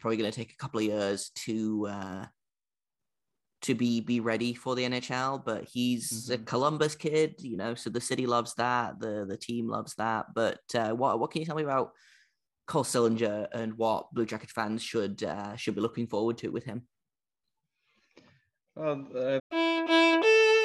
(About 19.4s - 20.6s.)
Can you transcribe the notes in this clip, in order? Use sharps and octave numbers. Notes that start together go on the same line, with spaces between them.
E4
E4
A4